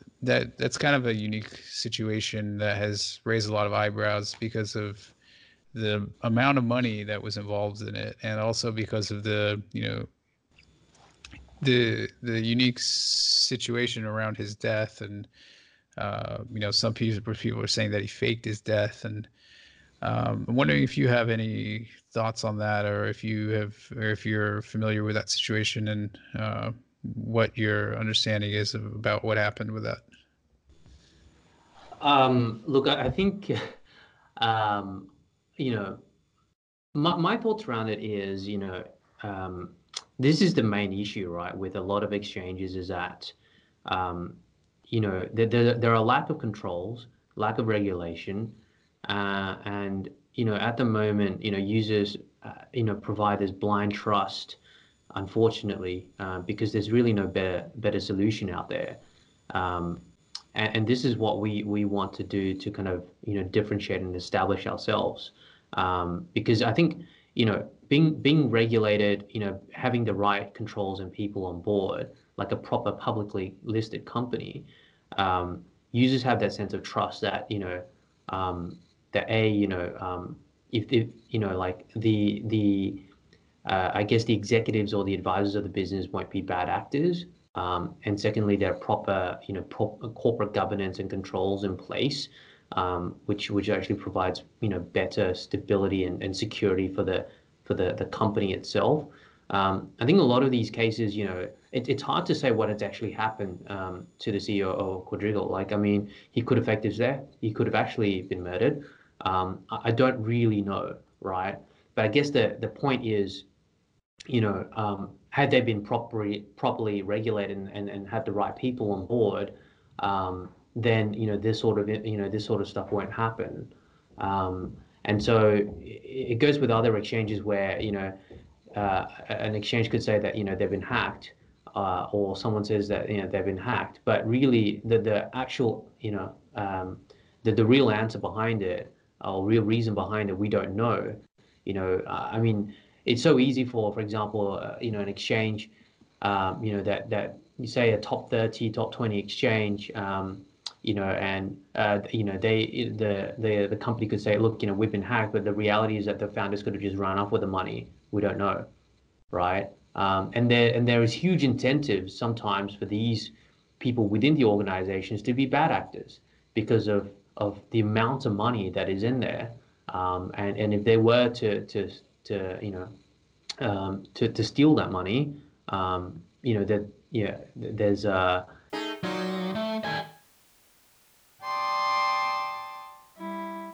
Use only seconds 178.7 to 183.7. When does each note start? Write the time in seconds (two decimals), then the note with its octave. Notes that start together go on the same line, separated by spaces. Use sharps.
178.73 A3 D#4 G#4
179.03 A#2 F#3 D#4 F4
179.55 A3
179.84 D#3 G3 A3 G#5
181.43 D5 G5 A5 C6 D#6
183.16 G3 E4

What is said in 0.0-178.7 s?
that that's kind of a unique situation that has raised a lot of eyebrows because of the amount of money that was involved in it, and also because of the you know the the unique situation around his death, and uh, you know some people people are saying that he faked his death, and um, I'm wondering if you have any thoughts on that, or if you have, or if you're familiar with that situation, and uh, what your understanding is of, about what happened with that. Um, look, I think, um, you know, my, my thoughts around it is, you know, um, this is the main issue, right, with a lot of exchanges is that, um, you know, there, there, there, are lack of controls, lack of regulation, uh, and, you know, at the moment, you know, users, uh, you know, provide this blind trust, unfortunately, uh, because there's really no better, better solution out there. Um, and, and, this is what we, we want to do to kind of, you know, differentiate and establish ourselves. Um, because I think, you know, being being regulated, you know, having the right controls and people on board, like a proper publicly listed company, um, users have that sense of trust that you know um, that a you know um, if, if you know like the the uh, I guess the executives or the advisors of the business won't be bad actors. Um, and secondly, there are proper, you know, pro- corporate governance and controls in place, um, which which actually provides, you know, better stability and, and security for the for the, the company itself. Um, I think a lot of these cases, you know, it, it's hard to say what has actually happened um, to the CEO of Quadriga. Like, I mean, he could have his death. He could have actually been murdered. Um, I, I, don't really know, right? But I guess the the point is, you know, um, had they been properly properly regulated and, and, and had the right people on board, um, then you know this sort of you know this sort of stuff won't happen. Um, and so it goes with other exchanges where, you know, uh, an exchange could say that, you know, they've been hacked, uh, or someone says that, you know, they've been hacked. But really, the, the actual, you know, um, the, the real answer behind it, or real reason behind it, we don't know. You know, uh, I mean, it's so easy for, for example, uh, you know, an exchange, um, you know, that, that you say a top 30, top 20 exchange, um, you know, and uh, you know they the the the company could say, look, you know, we've been hacked, but the reality is that the founders could have just run off with the money. We don't know, right? Um, and there and there is huge incentives sometimes for these people within the organizations to be bad actors because of of the amount of money that is in there. Um, and and if they were to to to you know um, to to steal that money, um, you know that yeah, there's uh